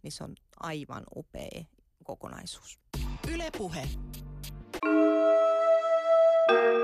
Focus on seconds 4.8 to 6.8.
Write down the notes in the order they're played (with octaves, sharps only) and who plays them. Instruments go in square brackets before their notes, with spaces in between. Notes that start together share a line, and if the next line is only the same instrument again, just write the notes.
[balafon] D#4 G#4 [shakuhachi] E5
[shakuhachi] A#3 [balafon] F#4 A#4 G5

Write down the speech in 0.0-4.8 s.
niin se on aivan upea kokonaisuus. Ylepuhe.